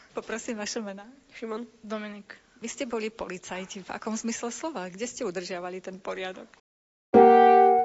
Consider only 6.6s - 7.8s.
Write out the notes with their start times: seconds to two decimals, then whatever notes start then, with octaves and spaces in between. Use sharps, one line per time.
7.14 A#3 G4 F#5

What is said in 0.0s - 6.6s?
Poprosím vaše mená. Šimon. Dominik. Vy ste boli policajti. V akom zmysle slova? Kde ste udržiavali ten poriadok?